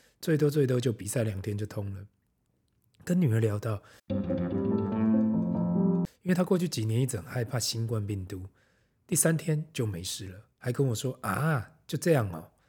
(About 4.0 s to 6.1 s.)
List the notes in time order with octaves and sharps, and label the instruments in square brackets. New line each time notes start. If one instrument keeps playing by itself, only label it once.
[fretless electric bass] G2 [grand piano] C4
[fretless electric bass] F2
[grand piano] C4
[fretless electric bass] F2
[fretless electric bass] G2 [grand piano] G3
[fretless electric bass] A2
[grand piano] A4
[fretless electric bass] G2
[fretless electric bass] A2 [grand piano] A3
[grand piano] C4
F2
F2
G3